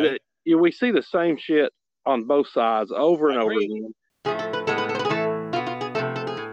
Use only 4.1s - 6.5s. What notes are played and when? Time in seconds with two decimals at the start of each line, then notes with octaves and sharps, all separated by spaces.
4.25 A2 F3 A3 G#4
4.39 A4
4.53 B4
4.67 A2 G#3 B3 A4
4.78 B4
4.89 A4
4.95 C5
4.99 B4
5.05 G#4
5.09 A2 E3 A3 A4
5.53 B2 F4
5.56 B3
5.67 F4
5.81 G#4
5.95 C3 F3 A3 A4
6.16 A4
6.27 G#4
6.37 A2